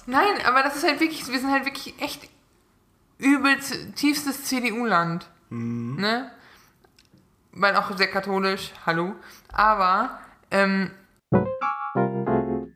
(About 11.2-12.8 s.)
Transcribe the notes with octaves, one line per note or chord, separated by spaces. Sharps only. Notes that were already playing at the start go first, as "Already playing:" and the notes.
C2 G#2 F#3 A3 B4
C5
G#5 C#6 D6 E6 F6
C3 G3 F4 A#4
C2 A3 C4 F4 F#4 G#4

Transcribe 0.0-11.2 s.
Nein, aber das ist halt wirklich, wir sind halt wirklich echt übelst tiefstes CDU-Land. Ne? Weil auch sehr katholisch, hallo. Aber ähm,